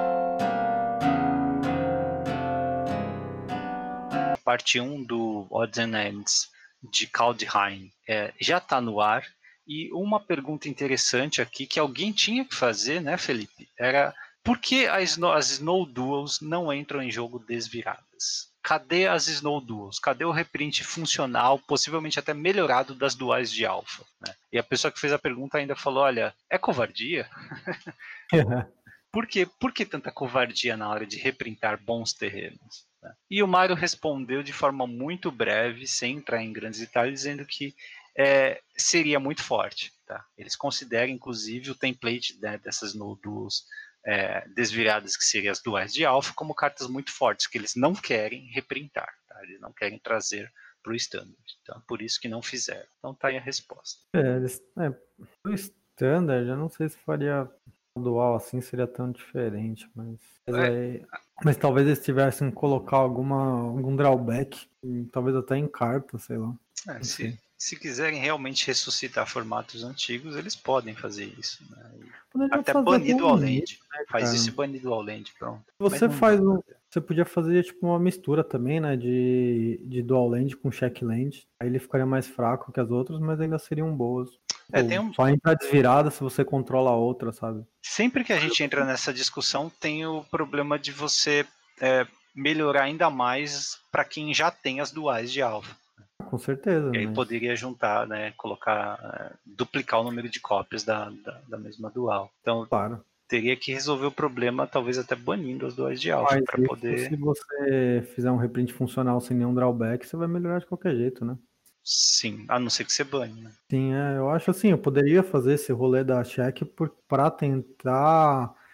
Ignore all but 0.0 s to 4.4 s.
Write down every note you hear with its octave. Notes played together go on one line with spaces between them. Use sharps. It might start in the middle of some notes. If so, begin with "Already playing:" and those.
Already playing: F#3 A3 C4 F4
B2 G3 A#3 D4 G4
E2 C#3 F#3 B3 D4
F2 C3 D#3 F#3
C3 F3 A3 D4
G2 E3 G#3
F#3 B3 D4
D3 F3 A3 C#4 F4